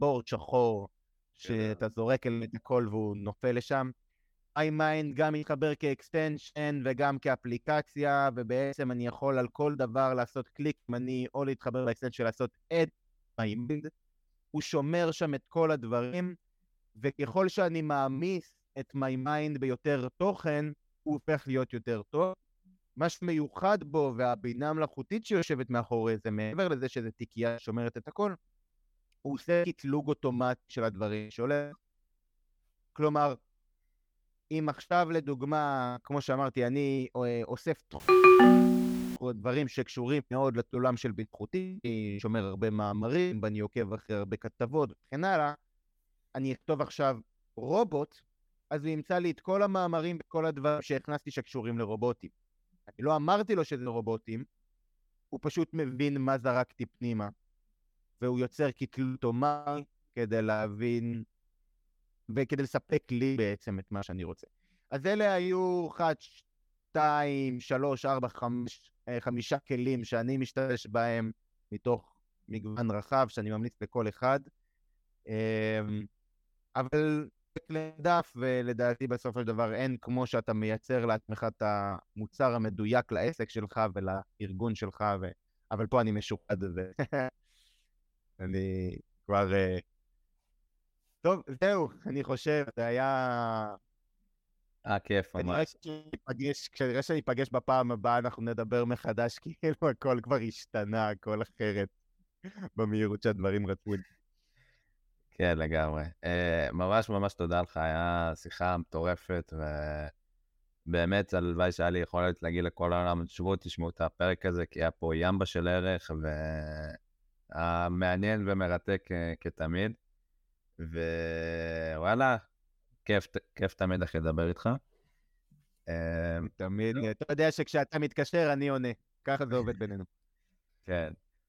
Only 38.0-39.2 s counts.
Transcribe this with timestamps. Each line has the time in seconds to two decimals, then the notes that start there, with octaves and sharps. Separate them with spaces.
38.09 F#4
38.24 F#4
38.39 F#3 B3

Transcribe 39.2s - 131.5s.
דברים שקשורים מאוד לעולם של בטיחותי, אני שומר הרבה מאמרים, ואני עוקב אחרי הרבה כתבות וכן הלאה, אני אכתוב עכשיו רובוט, אז הוא ימצא לי את כל המאמרים וכל הדברים שהכנסתי שקשורים לרובוטים. אני לא אמרתי לו שזה רובוטים, הוא פשוט מבין מה זרקתי פנימה, והוא יוצר קטלות אומה כדי להבין, וכדי לספק לי בעצם את מה שאני רוצה. אז אלה היו 1, 2, 3, 4, 5, חמישה כלים שאני משתמש בהם מתוך מגוון רחב שאני ממליץ לכל אחד. אמ, אבל לדף, ולדעתי בסופו של דבר אין כמו שאתה מייצר לעצמך את המוצר המדויק לעסק שלך ולארגון שלך, ו... אבל פה אני משוחד בזה. אני כבר... אה, טוב, זהו, אני חושב, זה היה... אה, כיף ממש. כנראה שאני אפגש בפעם הבאה, אנחנו נדבר מחדש, כאילו הכל כבר השתנה, הכל אחרת, במהירות שהדברים רצו. כן, לגמרי. Uh, ממש ממש תודה לך, היה שיחה מטורפת, ובאמת הלוואי שהיה לי יכולת להגיד לכל העולם, תשבו, תשמעו את הפרק הזה, כי היה פה ימבה של ערך, ומעניין ומרתק uh, כתמיד. ווואלה, כיף, כיף תמיד איך לדבר איתך. אה, תמיד, אתה יודע שכשאתה מתקשר, אני עונה. ככה זה עובד בינינו. כן.